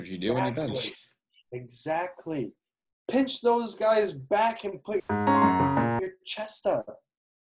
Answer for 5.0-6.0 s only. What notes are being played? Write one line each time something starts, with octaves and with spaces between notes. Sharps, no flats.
G#2
C#4 A#5
C6
F#2 A#5
C#3
A#2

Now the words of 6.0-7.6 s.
your chest up.